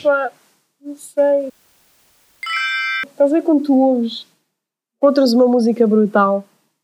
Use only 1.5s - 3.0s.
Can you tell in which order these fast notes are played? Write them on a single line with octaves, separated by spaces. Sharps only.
C7 E6 B6 D7 G6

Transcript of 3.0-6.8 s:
Estás a ver quando tu ouves, encontras uma música brutal